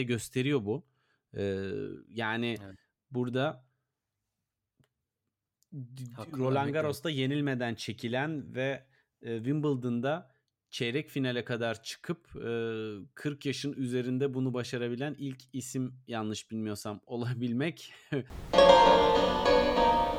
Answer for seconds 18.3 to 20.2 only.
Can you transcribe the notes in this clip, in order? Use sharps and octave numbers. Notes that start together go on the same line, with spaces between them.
F3 A3 D4 C#5
A#4 C5
F3 A3 D4
F#3 B3 D4
F#3 B3 D4 B4 C#5
F3 A#3 D#4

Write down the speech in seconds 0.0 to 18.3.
gösteriyor bu. E, yani evet. burada Hakkı Roland Garros'ta yenilmeden çekilen ve e, Wimbledon'da çeyrek finale kadar çıkıp e, 40 yaşın üzerinde bunu başarabilen ilk isim yanlış bilmiyorsam olabilmek